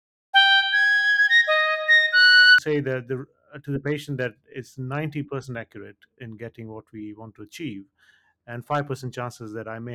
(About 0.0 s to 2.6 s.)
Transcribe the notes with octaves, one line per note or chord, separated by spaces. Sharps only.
G5
G#6
A#6
D#5
A#6
F#6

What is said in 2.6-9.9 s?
say that the, to the patient that it's 90% accurate in getting what we want to achieve, and 5% chances that I may